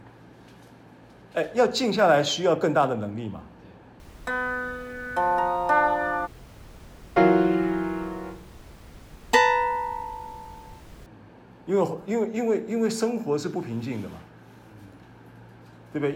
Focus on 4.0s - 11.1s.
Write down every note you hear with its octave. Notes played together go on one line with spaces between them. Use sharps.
B3
F3
A#5
D4
E3 F#3 F4 F#4 A#4 F5
B4 A5 A#5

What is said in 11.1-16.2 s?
因为因为因为因为生活是不平静的嘛，对不对？